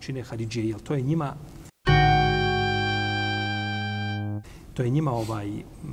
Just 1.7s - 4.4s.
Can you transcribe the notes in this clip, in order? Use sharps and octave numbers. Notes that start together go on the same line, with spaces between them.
A1 G#2 D3 F#4 G5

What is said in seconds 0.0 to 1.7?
čine Haridžije, jer to je njima